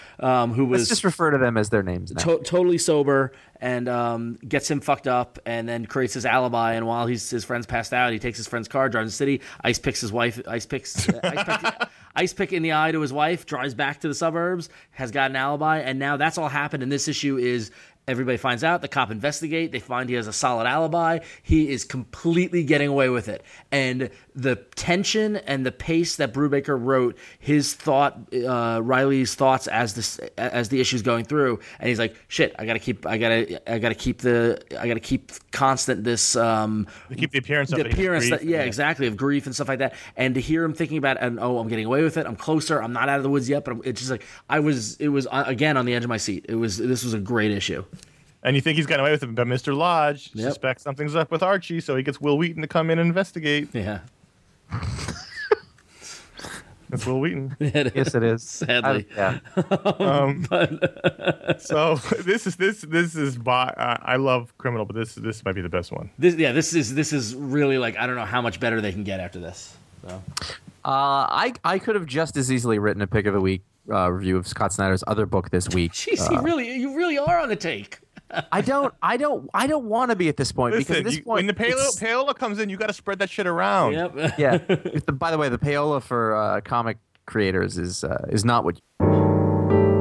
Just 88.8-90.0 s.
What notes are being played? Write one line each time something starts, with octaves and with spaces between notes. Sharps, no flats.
G2 D#3 F#3 A3
G2 D#3 F#3 A3 G4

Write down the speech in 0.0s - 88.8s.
um, who was Let's just refer to them as their names now. to- totally sober and um, gets him fucked up and then creates his alibi and while he's his friend's passed out he takes his friend's car drives to the city ice picks his wife ice picks uh, ice, pick, ice pick in the eye to his wife drives back to the suburbs has got an alibi and now that's all happened and this issue is everybody finds out the cop investigate they find he has a solid alibi he is completely getting away with it. And the tension and the pace that Brubaker wrote his thought uh, Riley's thoughts as this as the issue's going through and he's like shit I gotta keep I gotta I gotta keep the I gotta keep constant this um keep the appearance the appearance grief, that yeah, exactly of grief and stuff like that and to hear him thinking about and oh I'm getting away with it I'm closer I'm not out of the woods yet but I'm, it's just like I was it was uh, again on the edge of my seat it was this was a great issue And you think he's gotten away with it, but Mr. Lodge Yep. suspects something's up with Archie, so he gets Wil Wheaton to come in and investigate. yeah That's Wil Wheaton. yes, it is. Sadly. I- yeah. so this is this this is by uh, I love Criminal, but this this might be the best one. this yeah this is this is really like I don't know how much better they can get after this so. Uh, I I could have just as easily written a pick of the week uh, review of Scott Snyder's other book this week. Jeez, you really you really are on the take I don't I don't I don't want to be at this point because at this you- point when the payola, payola comes in, you got to spread that shit around. yep yeah. The, by the way, the payola for uh, comic creators is uh, is not what